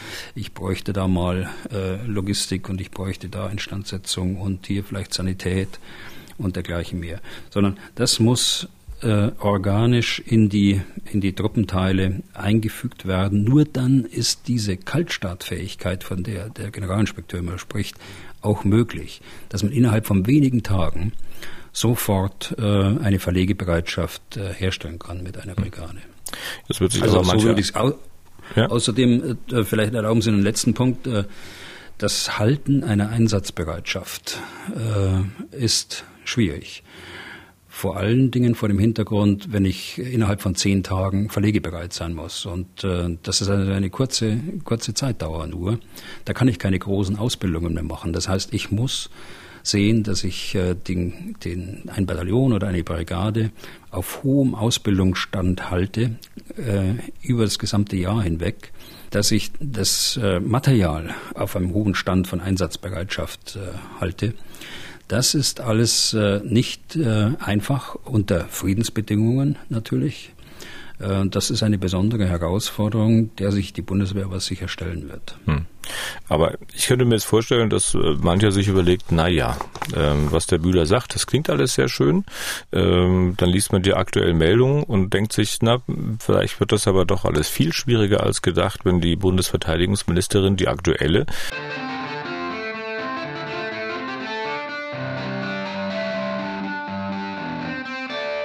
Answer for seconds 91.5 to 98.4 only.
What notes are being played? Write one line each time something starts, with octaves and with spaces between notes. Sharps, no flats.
D3 C5
C5
C4
A#4
D3
A4
C4 F4
A3
A3
C4 E4
E4
D3
E4
A3
F4
A3 E4
F4
C4
G4
A3
A4
D4
D4
C3
G3 A#4
D4
G3 A#5
D4 E5
G3
D4
D4
G3
D4
E2
C4
C4
A3 D5